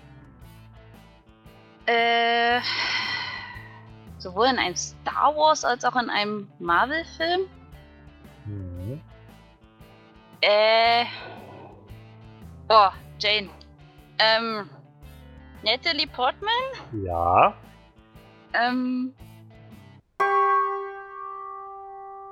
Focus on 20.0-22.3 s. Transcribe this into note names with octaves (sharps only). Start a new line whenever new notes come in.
G4 C#6